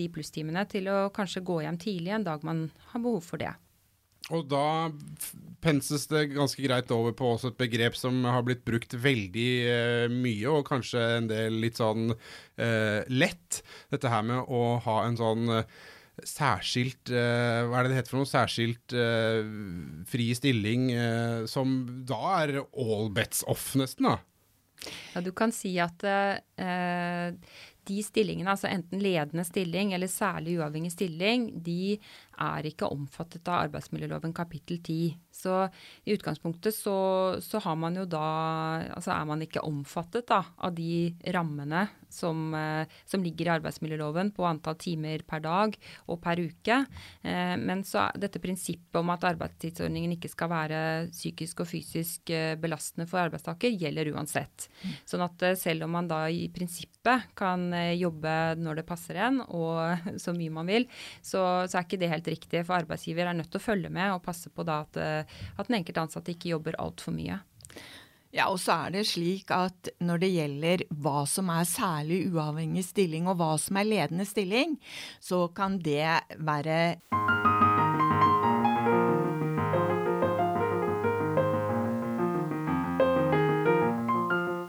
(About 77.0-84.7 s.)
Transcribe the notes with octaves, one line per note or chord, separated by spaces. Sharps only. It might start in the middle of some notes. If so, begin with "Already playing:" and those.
G#2 C6
G#2 F6
G#2 D#6
G#2 D#6
D#3 A#5
D#3
C6
G#2
G#2 C6
A#2 A#5
A#2
G#5
A#2
A#4
F3
D#3
D#3
D#3
G#2
F3 C5
F3 G#4
F3 A#4
G#2 C5
F3 F5
G#2 A#4
F3
G#4
G#2
G#2 A#4
D#3
G#2 C5
G#2
A#2
A#2
A#2
F3
D#3
D#3
F2
F2
F2 C5
D#3
D#3 G#4
D#3
F3 A#4
A#2
A#2
C6
F3
F3 F6
F3